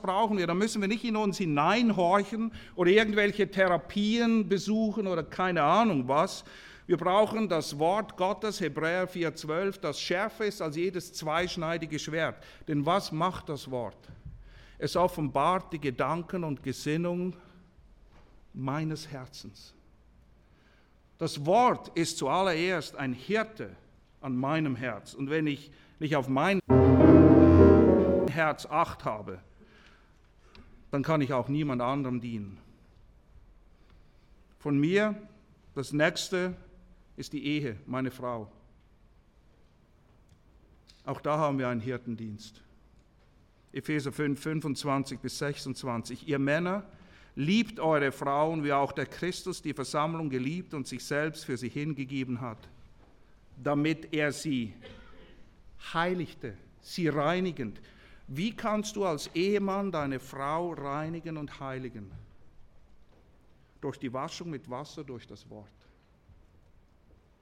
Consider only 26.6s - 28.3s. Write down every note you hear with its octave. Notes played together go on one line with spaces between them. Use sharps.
F2 C3
F#2
F2
F#2 E3 G3 C4 D#4
F2
F#2 E3
F2
G3 A#3
E2 F#3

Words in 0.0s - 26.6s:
brauchen wir, dann müssen wir nicht in uns hineinhorchen oder irgendwelche Therapien besuchen oder keine Ahnung was. Wir brauchen das Wort Gottes, Hebräer 4,12, das schärfer ist als jedes zweischneidige Schwert. Denn was macht das Wort? Es offenbart die Gedanken und Gesinnung meines Herzens. Das Wort ist zuallererst ein Hirte an meinem Herz. Und wenn ich nicht auf mein